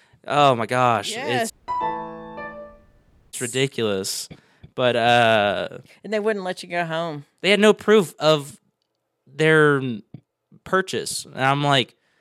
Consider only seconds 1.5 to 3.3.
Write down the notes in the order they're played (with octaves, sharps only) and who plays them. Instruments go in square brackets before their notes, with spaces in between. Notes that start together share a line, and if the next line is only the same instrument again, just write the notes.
[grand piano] B5
E3 A3 E4 A5
D5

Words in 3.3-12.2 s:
it's ridiculous. But uh, And they wouldn't let you go home. they had no proof of their purchase, and I'm like,